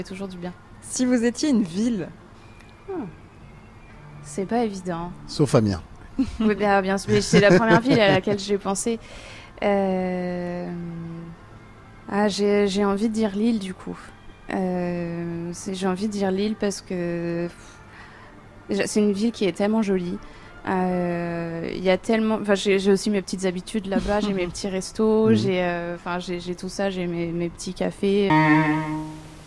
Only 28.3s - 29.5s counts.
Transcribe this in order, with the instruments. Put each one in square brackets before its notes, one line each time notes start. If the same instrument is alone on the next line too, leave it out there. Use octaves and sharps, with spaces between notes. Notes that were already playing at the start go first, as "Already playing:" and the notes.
Already playing: [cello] D#3